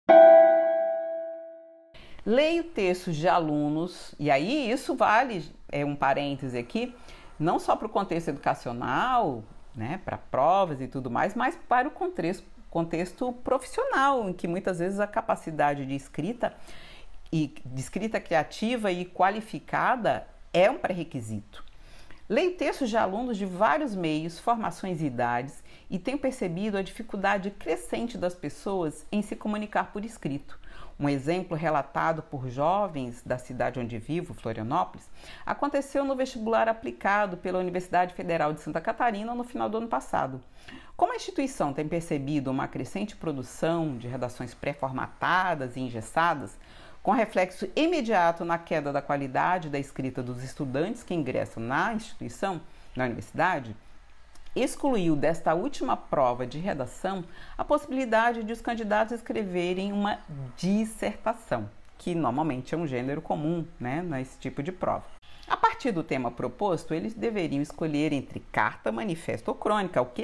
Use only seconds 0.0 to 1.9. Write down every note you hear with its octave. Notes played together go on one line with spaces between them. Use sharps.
E4 F#5 G5